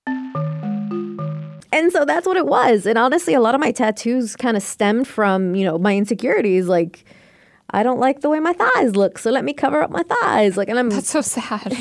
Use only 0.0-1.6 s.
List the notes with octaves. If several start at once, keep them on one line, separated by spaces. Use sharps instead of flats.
C4
D#3
G#3
F4
D#3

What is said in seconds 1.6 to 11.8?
And so that's what it was. And honestly, a lot of my tattoos kind of stemmed from you know my insecurities. Like I don't like the way my thighs look, so let me cover up my thighs. Like and I'm That's so sad.